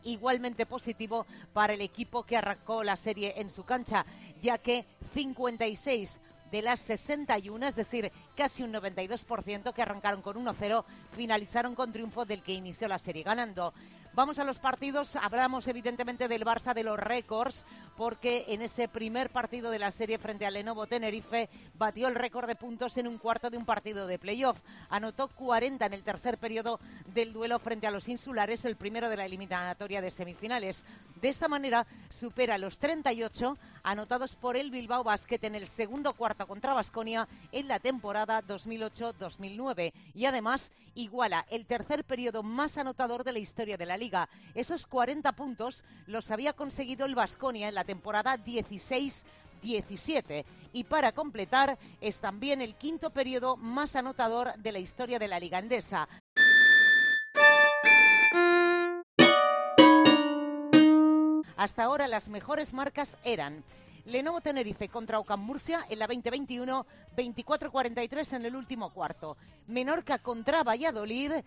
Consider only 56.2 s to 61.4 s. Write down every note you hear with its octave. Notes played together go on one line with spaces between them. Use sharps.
A6
D5 A5
A5 D7
F4
D5 D#5 F#5 C#6
D#4 C#5 B5
D4 A#5
D#4